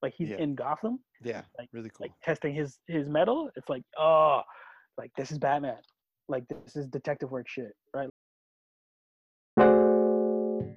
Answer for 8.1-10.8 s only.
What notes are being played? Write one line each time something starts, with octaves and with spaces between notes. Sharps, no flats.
A3 F#4 G#4 C5 D5 F#5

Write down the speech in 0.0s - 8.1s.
Like he's Yeah. in Gotham, yeah, like- really cool. like testing his his metal. It's like, oh, like this is Batman. Like this is detective work shit, right?